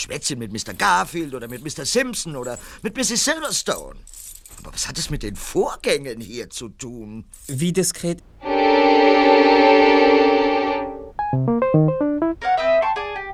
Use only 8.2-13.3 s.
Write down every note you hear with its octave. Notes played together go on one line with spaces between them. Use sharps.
C#4 D4 G4 A4 A#4
G#5
C3
A#3
C5
D#3
C5
D4
E4
A#4 C#5 F5 F#5
C4 B4 D#5 E5
G5 A5 C6 C#6
G#4 D5 G#5 A5
G4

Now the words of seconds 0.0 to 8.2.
Schwätzchen mit Mr. Garfield oder mit Mr. Simpson oder mit Mrs. Silverstone. Aber was hat es mit den Vorgängen hier zu tun? Wie diskret